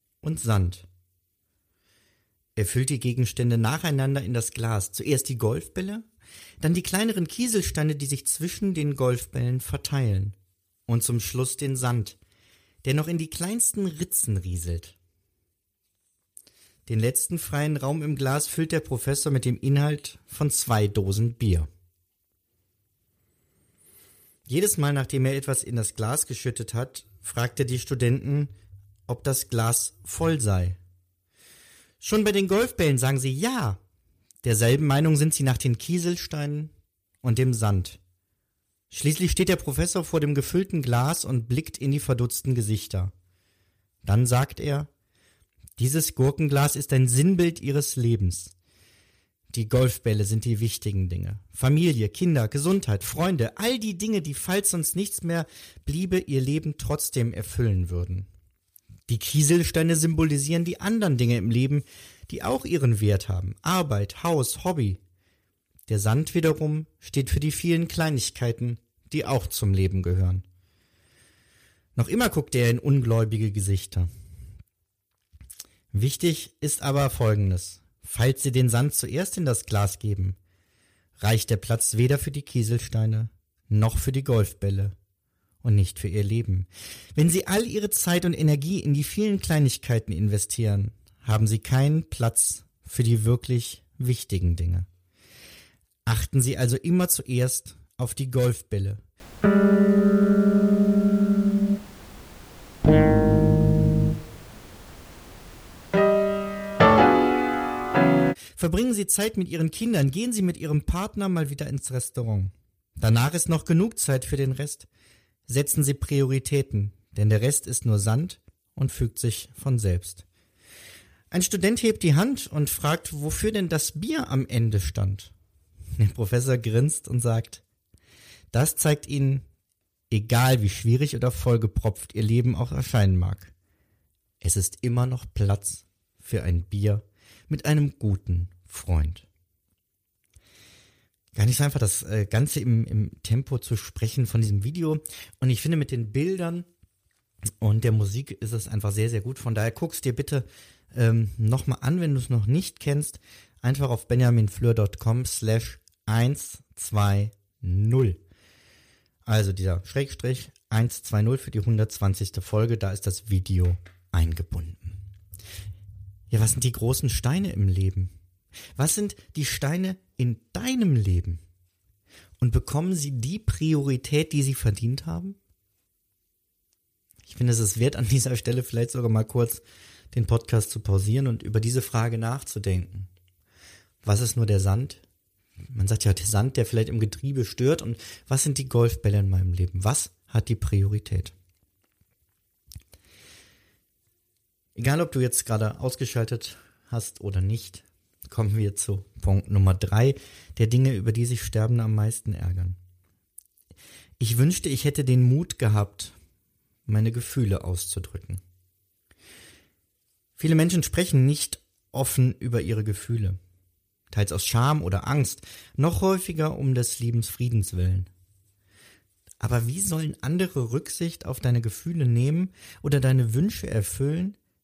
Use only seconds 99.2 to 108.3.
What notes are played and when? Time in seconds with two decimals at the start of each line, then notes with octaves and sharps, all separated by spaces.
99.44 G3 G#3
102.85 G#1 A2 D#3
105.94 G3 D#5
106.80 F1 A2 A4 C#5 D5 E6
106.98 B3 D4 F4 F#4 G#4
107.94 C#3 E3 F#3 B3